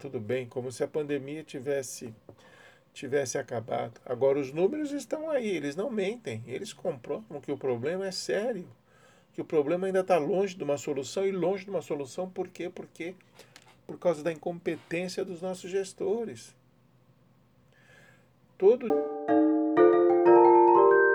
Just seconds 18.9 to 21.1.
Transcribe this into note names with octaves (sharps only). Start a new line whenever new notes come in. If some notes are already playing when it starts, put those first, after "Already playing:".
Already playing: D4 A4 D5 G5
D#4 A4 D5 F5
F4 A4 C5 F5
F5
G5
F4 A#4 D5 A#5
A5
G5
A5
A#5
G4 A#4 D5 C6
G6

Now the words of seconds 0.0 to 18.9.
tudo bem, como se a pandemia tivesse, tivesse acabado. Agora, os números estão aí, eles não mentem, eles comprovam que o problema é sério, que o problema ainda está longe de uma solução, e longe de uma solução por quê? Porque por causa da incompetência dos nossos gestores. Todo